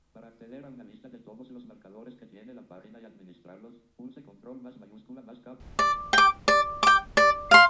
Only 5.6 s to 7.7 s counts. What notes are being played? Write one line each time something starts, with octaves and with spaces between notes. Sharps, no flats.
D5
G5 D6
D5
G5 D6
D5
F5 C6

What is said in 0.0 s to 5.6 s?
Para acceder a una lista de todos los marcadores que tiene la página y administrarlos, pulse Control más mayúscula más K.